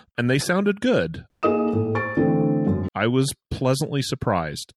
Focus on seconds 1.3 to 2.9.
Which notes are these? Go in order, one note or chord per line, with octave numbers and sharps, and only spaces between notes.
A#3 D#4 G#4 D#5 D#6 E7
A2
C5 C#6 A6 D7
D3 E3 A3 C4 D4
F#2